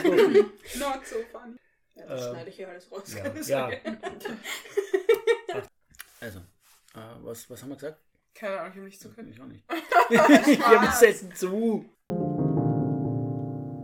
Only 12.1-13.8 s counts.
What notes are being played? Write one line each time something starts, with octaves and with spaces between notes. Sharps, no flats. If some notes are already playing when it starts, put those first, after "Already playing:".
Already playing: F3 G#3
D3 F3
C3 D#3
A#2 D3
C3
A#2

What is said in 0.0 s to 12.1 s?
Not so funny. Ja, das Äh, schneide ich hier alles raus. Ja. ja. Also, äh, was, was haben wir gesagt? Keine Ahnung, ich habe nicht so können. Ich auch nicht. Wir setzen zu.